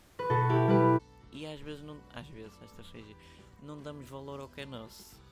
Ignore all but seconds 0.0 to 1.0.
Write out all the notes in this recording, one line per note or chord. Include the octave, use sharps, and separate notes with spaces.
B4
B2 F#4 A4
E4 G4
G3 G4 B4